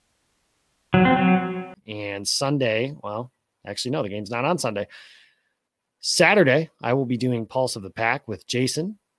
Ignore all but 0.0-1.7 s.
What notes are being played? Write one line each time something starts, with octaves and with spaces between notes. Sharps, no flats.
F#3
C4
F#3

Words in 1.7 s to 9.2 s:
And Sunday, well, actually, no, the game's not on Sunday. Saturday, I will be doing Pulse of the Pack with Jason,